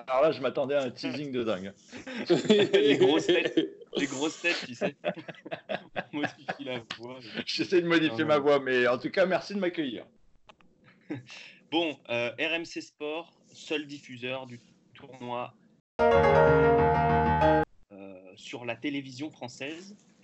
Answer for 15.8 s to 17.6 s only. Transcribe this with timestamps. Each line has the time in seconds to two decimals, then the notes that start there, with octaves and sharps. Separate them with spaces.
15.99 A#3 A#4 D#5
16.11 C#5 F5
16.15 D#2
16.23 G#4 C#5
16.30 D#2 A#4 D#5
16.47 C#3
16.63 A#3
16.78 D#2
16.94 A#3
17.09 D#2
17.26 D#2
17.41 D#3 D#5 G#5